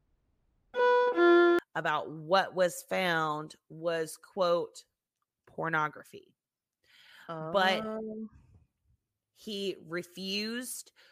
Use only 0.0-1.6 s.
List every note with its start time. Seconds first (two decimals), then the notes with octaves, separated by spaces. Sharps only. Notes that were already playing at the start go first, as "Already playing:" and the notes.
0.76 B4
1.15 F4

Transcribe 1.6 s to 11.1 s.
about what was found was quote pornography. but- Oh. He refused